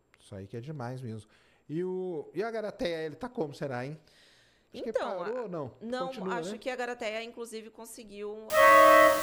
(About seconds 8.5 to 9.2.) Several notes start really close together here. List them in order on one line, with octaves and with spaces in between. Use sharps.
D#5 E5 C#5 D#4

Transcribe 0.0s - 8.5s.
Isso aí que é demais mesmo. E, o, e a Garateia, ele tá como, será, hein? Acho Então, parou ou não? Não, Continua, acho né? que a Garateia, inclusive, conseguiu